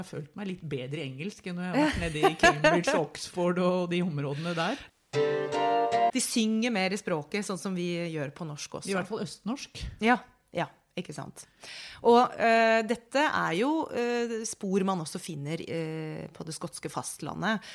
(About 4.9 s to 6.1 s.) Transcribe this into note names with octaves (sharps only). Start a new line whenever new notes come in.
D3 G3 C4 G4
G3 D4 F4 A#4
G3 A#3 F4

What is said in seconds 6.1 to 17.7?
De synger mer i språket, sånn som vi gjør på norsk også. I hvert fall østnorsk. Ja, ja, ikke sant. Og uh, dette er jo uh, spor man også finner uh, på det skotske fastlandet.